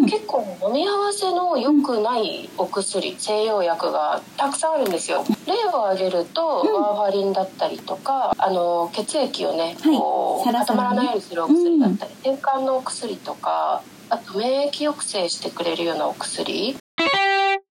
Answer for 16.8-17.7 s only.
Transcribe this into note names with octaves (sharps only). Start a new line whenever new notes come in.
E4
C#5
G4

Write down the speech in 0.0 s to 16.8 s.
結構飲み合わせの良くないお薬西洋薬がたくさんあるんですよ。例を挙げると、うん。ワーファリンだったりとかあの血液をね、はい。こう固まらないようにするお薬だったり、転換のお薬とかあと免疫抑制してくれるようなお薬。